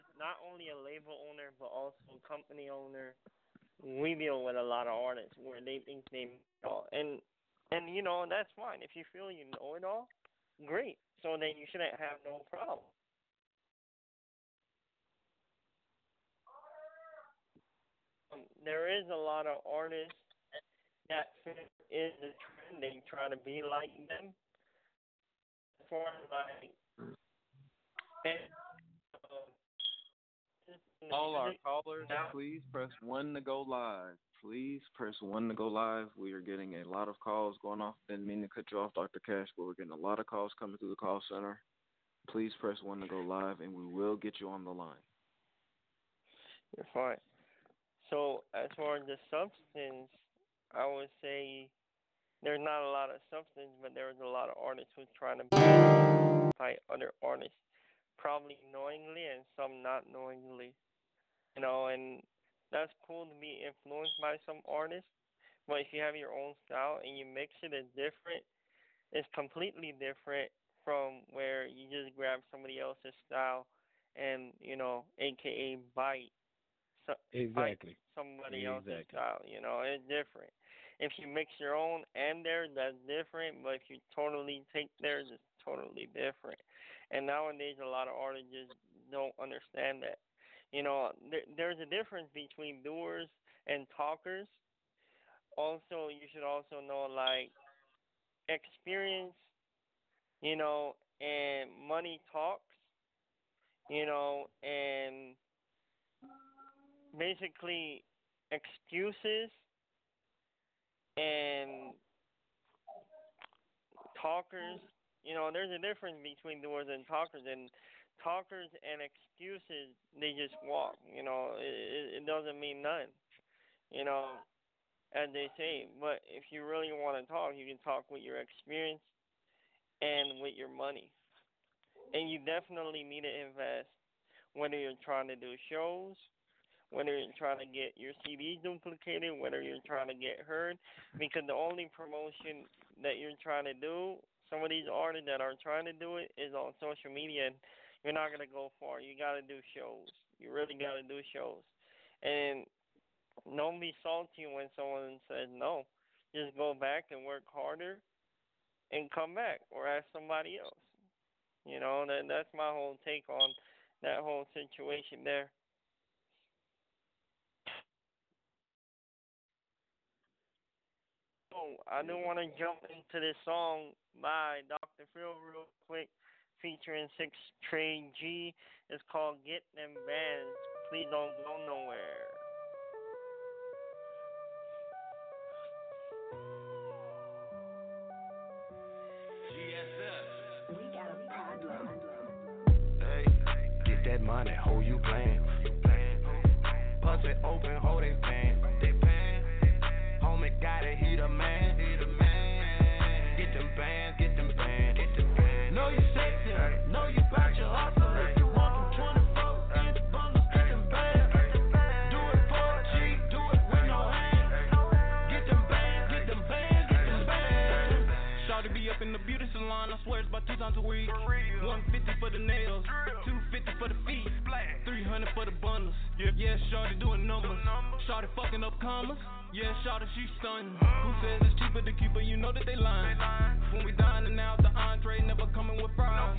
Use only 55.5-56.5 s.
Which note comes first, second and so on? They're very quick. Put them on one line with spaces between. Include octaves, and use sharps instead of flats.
G3 D3 D#3 F3